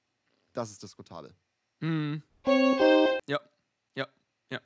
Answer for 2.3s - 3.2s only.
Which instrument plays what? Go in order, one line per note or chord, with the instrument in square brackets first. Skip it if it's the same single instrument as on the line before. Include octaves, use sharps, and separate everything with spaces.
[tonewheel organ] C4 [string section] C#5
[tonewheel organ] D#4 G4 [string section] C5